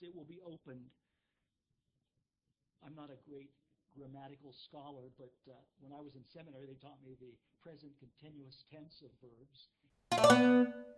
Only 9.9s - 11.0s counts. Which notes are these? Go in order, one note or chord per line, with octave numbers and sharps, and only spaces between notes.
F4
A3
D5
B3